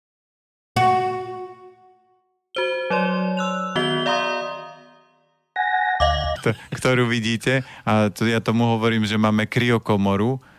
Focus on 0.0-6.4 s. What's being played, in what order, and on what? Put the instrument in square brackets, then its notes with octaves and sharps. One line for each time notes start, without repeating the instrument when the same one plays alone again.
[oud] F#4
[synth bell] F#4 C5 G7
F#3 C#5 D5 C6
E6 F#6 F7
D#3 B3 F#4 D#5 B6 G7
D5 F5 A#5 C6 D#6
[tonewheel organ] F#5 G#5 A#6
[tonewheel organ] D2 [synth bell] D#5 F5 D6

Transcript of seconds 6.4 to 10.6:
ktorú vidíte a to, ja tomu hovorím, že máme kryokomoru